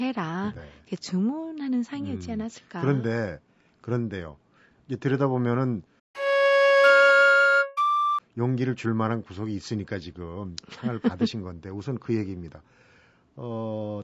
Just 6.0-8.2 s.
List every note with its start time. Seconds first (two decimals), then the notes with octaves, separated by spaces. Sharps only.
6.20 C#5
6.83 F6
7.77 D6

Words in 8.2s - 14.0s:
용기를 줄 만한 구석이 있으니까 지금 상을 받으신 건데 우선 그 얘기입니다. 어,